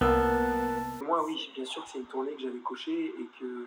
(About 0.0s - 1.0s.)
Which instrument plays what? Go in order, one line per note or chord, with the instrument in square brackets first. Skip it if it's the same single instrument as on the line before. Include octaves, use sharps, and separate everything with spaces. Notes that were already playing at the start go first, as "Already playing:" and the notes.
[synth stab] C2 [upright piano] A#3 E6 [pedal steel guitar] B3 [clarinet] A5